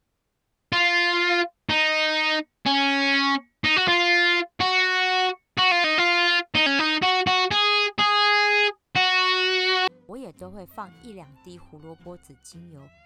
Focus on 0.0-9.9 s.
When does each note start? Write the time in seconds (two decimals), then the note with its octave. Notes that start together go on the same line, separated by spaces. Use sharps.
0.73 F4
1.69 D#4
2.66 C#4
3.64 D#4
3.77 F#4
3.88 F4
4.60 F#4
5.58 F#4
5.71 F4
5.84 D#4
5.98 F4
6.55 D#4
6.66 C#4
6.79 D#4
7.02 F#4
7.27 F#4
7.52 G#4
7.99 G#4
8.96 F#4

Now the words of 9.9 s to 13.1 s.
我也都会放一两滴胡萝卜籽精油，